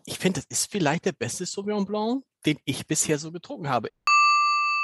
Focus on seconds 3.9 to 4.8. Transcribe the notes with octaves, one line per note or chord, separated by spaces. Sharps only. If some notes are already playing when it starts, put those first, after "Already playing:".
D6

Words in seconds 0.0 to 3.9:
ich finde, das ist vielleicht der beste Sauvignon Blanc, den ich bisher so getrunken habe.